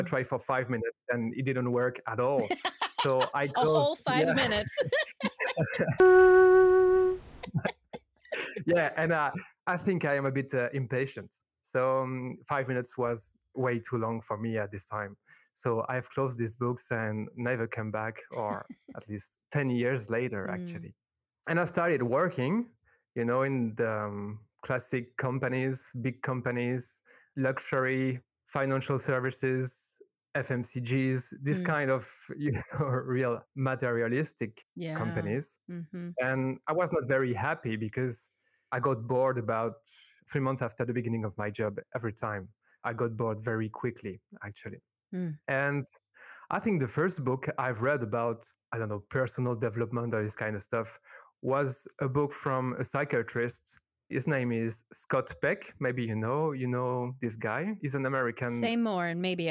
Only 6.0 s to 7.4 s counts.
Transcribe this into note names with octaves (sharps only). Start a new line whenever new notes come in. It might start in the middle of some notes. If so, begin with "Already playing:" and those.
Already playing: F#4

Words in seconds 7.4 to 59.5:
yeah. And uh, I think I am a bit uh, impatient. So um, five minutes was way too long for me at this time. So I've closed these books and never came back, or at least 10 years later, mm. actually. And I started working, you know, in the um, classic companies, big companies, luxury financial services, FMCGs, this mm. kind of you know, real materialistic yeah. companies. Mm-hmm. And I was not very happy because I got bored about three months after the beginning of my job every time. I got bored very quickly, actually. Mm. And I think the first book I've read about, I don't know, personal development or this kind of stuff was a book from a psychiatrist his name is Scott Peck. Maybe you know, you know this guy. He's an American. Say more, and maybe